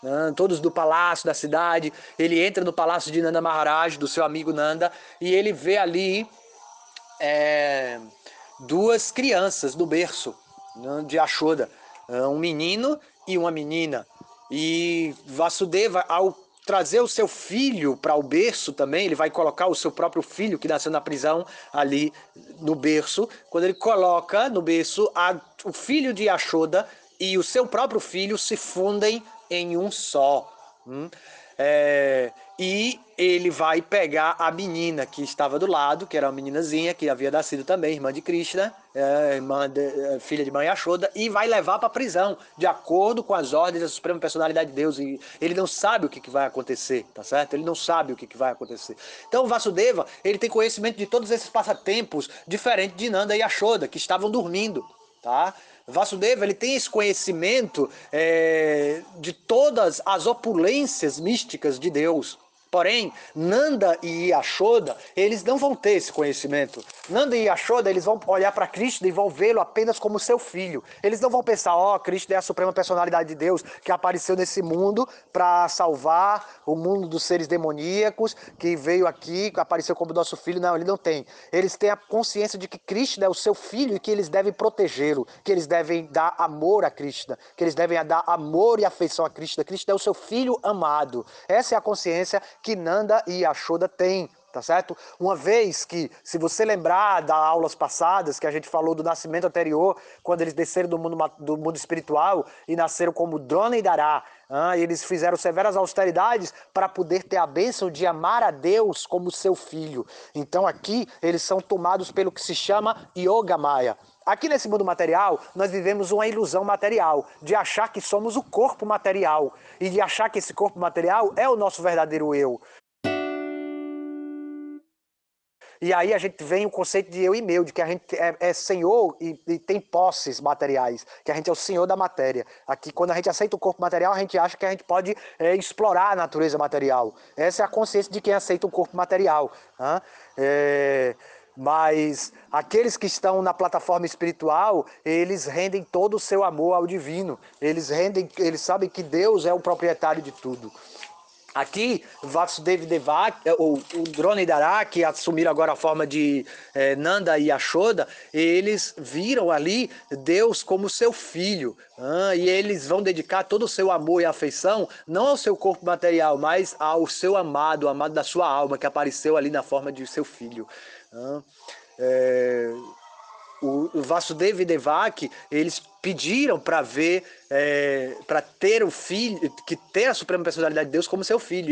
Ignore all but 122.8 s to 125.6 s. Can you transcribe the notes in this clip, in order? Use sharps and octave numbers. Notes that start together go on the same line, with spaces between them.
D4 F#4 E5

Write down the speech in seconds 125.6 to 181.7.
E aí a gente vem o conceito de eu e meu, de que a gente é, é senhor e, e, tem posses materiais, que a gente é o senhor da matéria. Aqui, quando a gente aceita o corpo material, a gente acha que a gente pode é, explorar a natureza material. Essa é a consciência de quem aceita o corpo material. Né? É, mas aqueles que estão na plataforma espiritual, eles rendem todo o seu amor ao divino. Eles rendem, eles sabem que Deus é o proprietário de tudo. Aqui, Vasudev Devak, é, ou o Drone Dara, que assumiram agora a forma de é, Nanda e Ashoda, eles viram ali Deus como seu filho. Ah, e eles vão dedicar todo o seu amor e afeição, não ao seu corpo material, mas ao seu amado, o amado da sua alma, que apareceu ali na forma de seu filho. Ah, é, o Vasudev e Devak, eles pediram para ver, é, para ter o filho, que ter a suprema personalidade de Deus como seu filho.